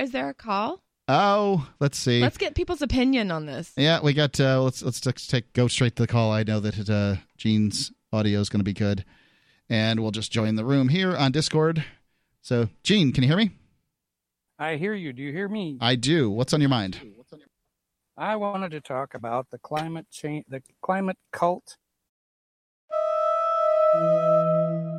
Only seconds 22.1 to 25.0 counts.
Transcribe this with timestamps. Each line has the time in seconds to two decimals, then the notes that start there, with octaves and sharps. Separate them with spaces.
22.91 D#5 E5
23.94 E3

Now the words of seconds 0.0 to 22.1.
Is there a call? Oh, let's see. Let's get people's opinion on this. Yeah, we got. Uh, let's let's let's take go straight to the call. I know that it, uh, Gene's audio is going to be good, and we'll just join the room here on Discord. So, Gene, can you hear me? I hear you. Do you hear me? I do. What's on your mind? I wanted to talk about the climate change, the climate cult